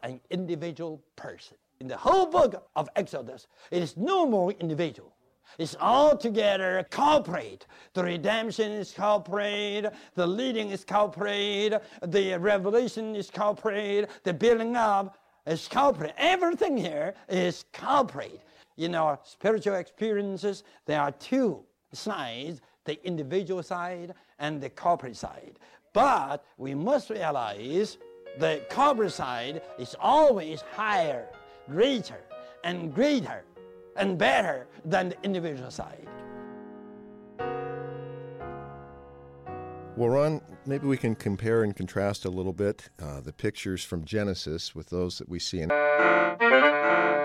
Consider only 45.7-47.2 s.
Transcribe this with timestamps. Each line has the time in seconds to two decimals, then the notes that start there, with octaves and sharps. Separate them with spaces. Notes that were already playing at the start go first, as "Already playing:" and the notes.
Already playing: D3 D4
45.98 A2 F3
46.40 A#3
46.51 C3 C4
46.61 D3 D4
46.71 D3 D4
46.82 A2
46.87 F3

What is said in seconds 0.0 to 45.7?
an individual person in the whole book of Exodus, it is no more individual. It's all together corporate. The redemption is corporate. The leading is corporate. The revelation is corporate. The building up is corporate. Everything here is corporate. In our spiritual experiences, there are two sides, the individual side and the corporate side. But we must realize the corporate side is always higher richer and greater and better than the individual side. Well, Ron, maybe we can compare and contrast a little bit uh, the pictures from Genesis with those that we see in